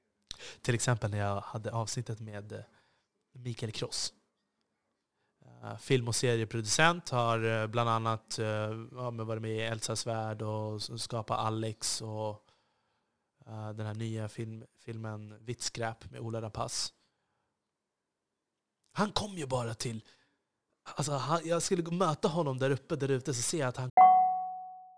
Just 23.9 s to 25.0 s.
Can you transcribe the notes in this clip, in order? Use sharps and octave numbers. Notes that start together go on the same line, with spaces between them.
F#5 C#6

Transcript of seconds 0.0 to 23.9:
Till exempel när jag hade avsnittet med Mikael Kross. Eh, film och serieproducent. Har eh, bland annat eh, ja, varit med i Elsas värld och skapat Alex och den här nya film, filmen Vitt skräp med Ola Rapace. Han kom ju bara till... Alltså, han, jag skulle möta honom där uppe, där ute, så ser jag att han